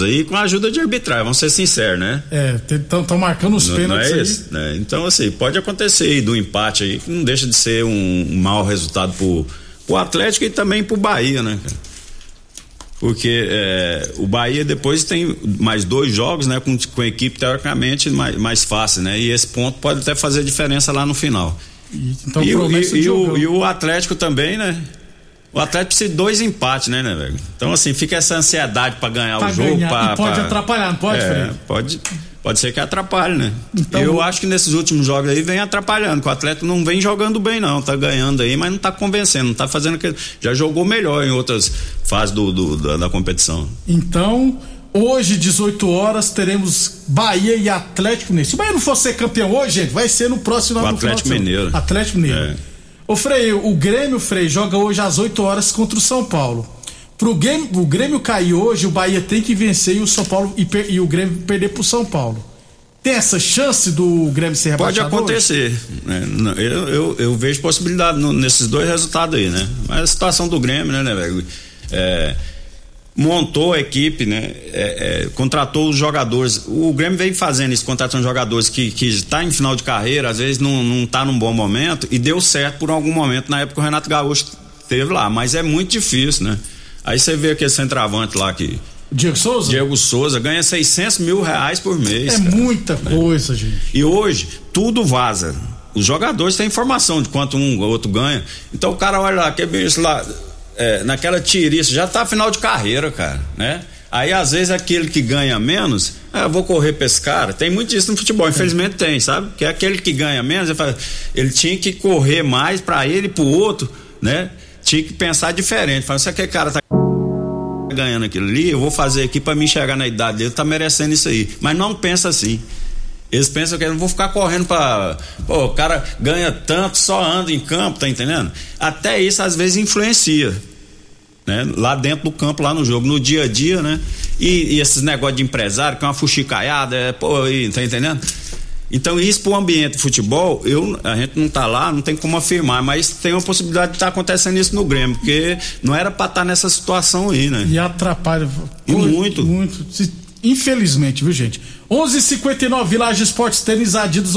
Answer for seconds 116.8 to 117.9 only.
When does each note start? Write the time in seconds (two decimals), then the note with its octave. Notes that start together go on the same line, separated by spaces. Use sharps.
116.91 C#2 C#3 F#3 A3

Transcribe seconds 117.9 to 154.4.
ganhando aquilo ali, eu vou fazer aqui pra mim chegar na idade dele, tá merecendo isso aí. Mas não pensa assim. Eles pensam que eu não vou ficar correndo. Pô, o cara ganha tanto, só anda em campo, tá entendendo? Até isso às vezes influencia. Né? Lá dentro do campo, lá no jogo, no dia a dia, né? E, e esses negócios de empresário, que é uma fuxicaiada, é, pô, aí, tá entendendo? Então, isso pro ambiente de futebol, eu, a gente não tá lá, não tem como afirmar, mas tem uma possibilidade de estar acontecendo isso no Grêmio, porque não era pra estar nessa situação aí, né? E atrapalha. E muito. Muito. Se- Infelizmente, viu, gente? 11:59 Village Esportes, tênis Adidas